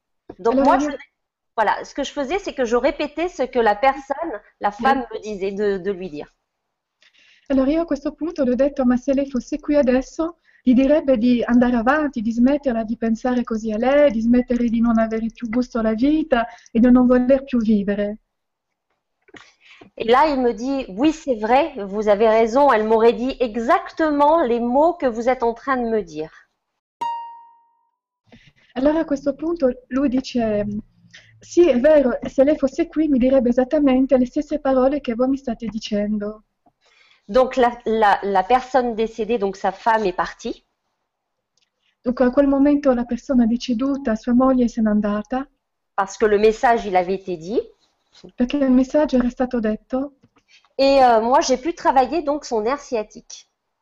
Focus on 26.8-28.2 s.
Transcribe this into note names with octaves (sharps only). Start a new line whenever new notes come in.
A#5